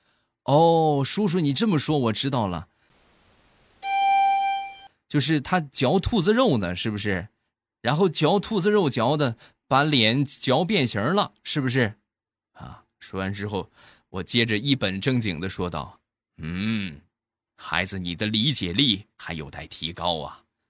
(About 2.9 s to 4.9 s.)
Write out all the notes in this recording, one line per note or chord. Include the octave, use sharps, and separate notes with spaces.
G5